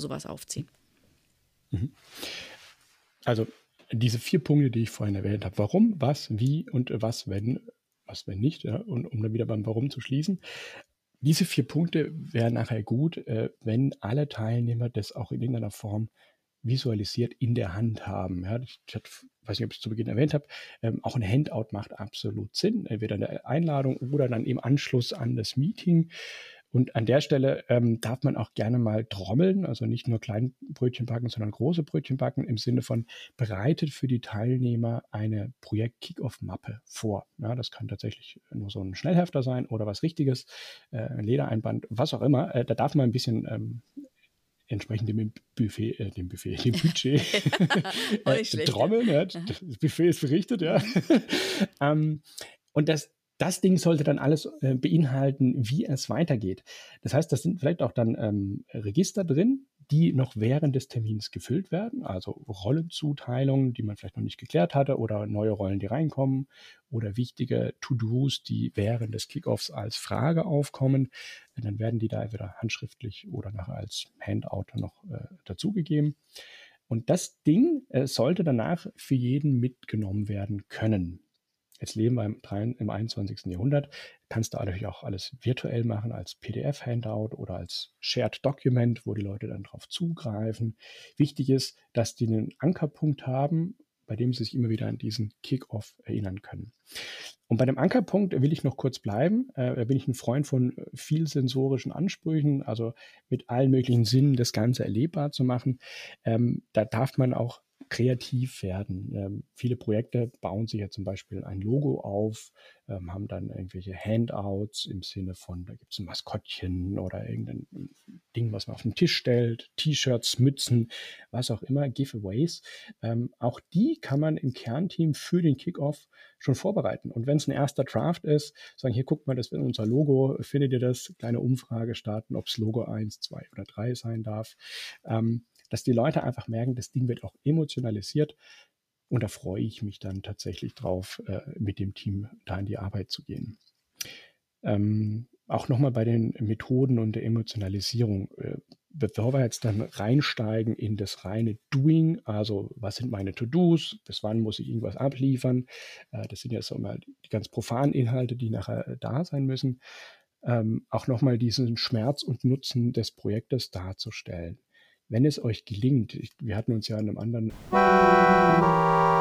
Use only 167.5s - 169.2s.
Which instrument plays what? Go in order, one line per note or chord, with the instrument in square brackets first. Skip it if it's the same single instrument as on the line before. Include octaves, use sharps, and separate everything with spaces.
[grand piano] G3 [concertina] F#4 B4 E5 G5
[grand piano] F#3
F3
F#3
F#3
F3
E3
[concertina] E4 G4 A#4 C#5